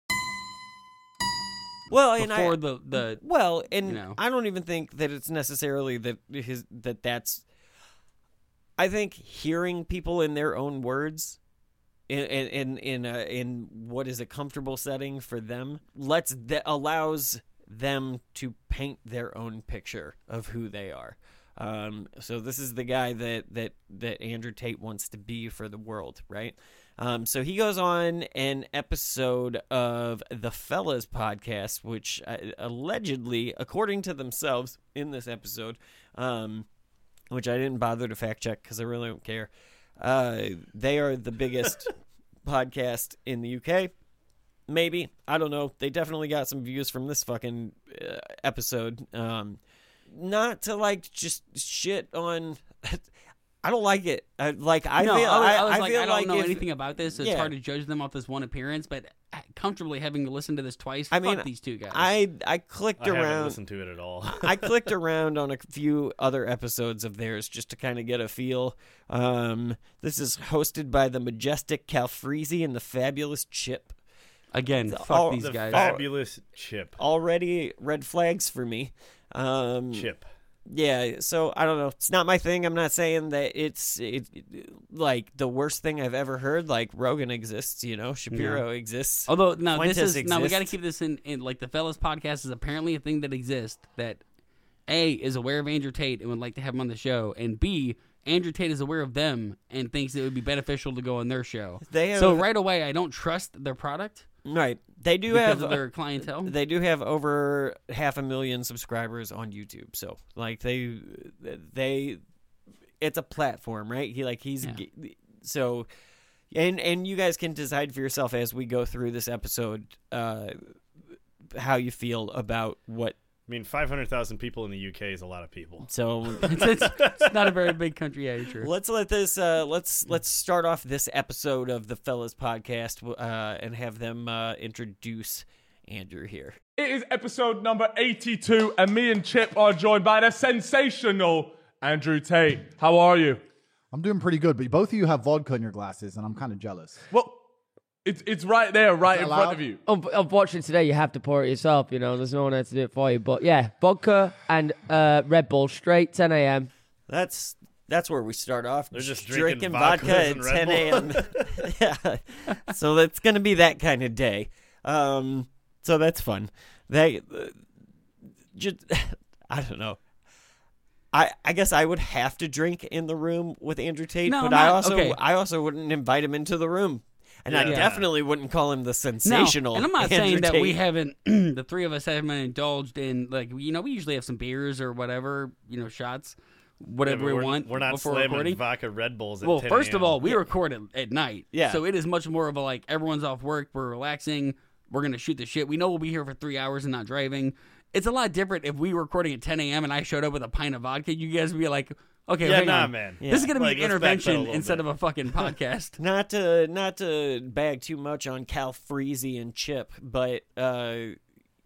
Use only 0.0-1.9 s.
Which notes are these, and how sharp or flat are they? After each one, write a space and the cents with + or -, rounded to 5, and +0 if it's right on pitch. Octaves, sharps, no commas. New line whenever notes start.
B5 +45
B5 -30